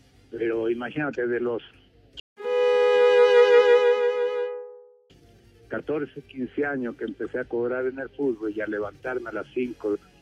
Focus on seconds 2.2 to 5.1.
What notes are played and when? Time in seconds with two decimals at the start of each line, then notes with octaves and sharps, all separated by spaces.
2.42 G#4 B4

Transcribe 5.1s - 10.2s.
14, 15 años que empecé a cobrar en el fútbol y a levantarme a las 5,